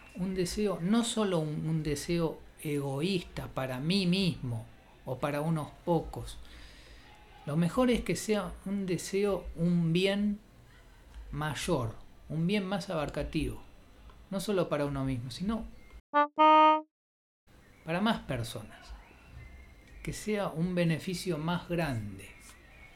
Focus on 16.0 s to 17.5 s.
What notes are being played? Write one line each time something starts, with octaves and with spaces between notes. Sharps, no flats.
D4
D#4